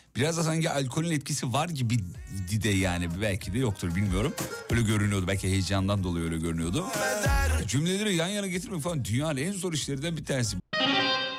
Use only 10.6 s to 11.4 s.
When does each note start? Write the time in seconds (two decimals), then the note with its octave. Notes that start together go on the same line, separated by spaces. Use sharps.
10.73 D#5
10.80 C4
10.86 C#4
10.93 G4
11.00 C5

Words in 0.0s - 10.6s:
Biraz da sanki alkolün etkisi var gibi de yani belki de yoktur bilmiyorum. Öyle görünüyordu belki heyecandan dolayı öyle görünüyordu. Cümleleri yan yana getirmek falan dünyanın en zor işlerinden bir tanesi.